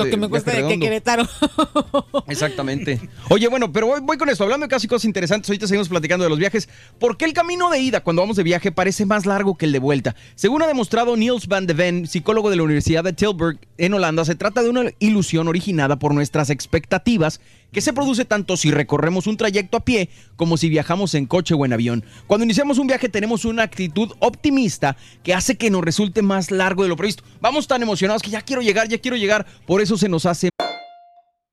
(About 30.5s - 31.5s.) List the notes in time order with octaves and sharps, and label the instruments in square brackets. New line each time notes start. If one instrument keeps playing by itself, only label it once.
[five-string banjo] F5